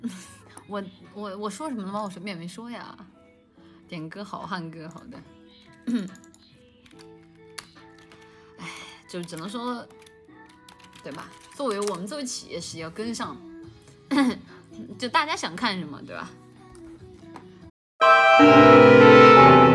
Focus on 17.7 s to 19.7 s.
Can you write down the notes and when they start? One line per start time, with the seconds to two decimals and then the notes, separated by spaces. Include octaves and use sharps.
18.01 A#4 E5 G5 C6 D6
18.39 A2 C3 D4 A#4 B4
19.01 A4
19.37 E2 C3 F#3 G4 G#5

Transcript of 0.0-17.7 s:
我我我我说什么了吗？我什么也没说呀。点歌好汉歌，好的。就只能说，对吧？作为我们作为企业是要跟上，就大家想看什么，对吧？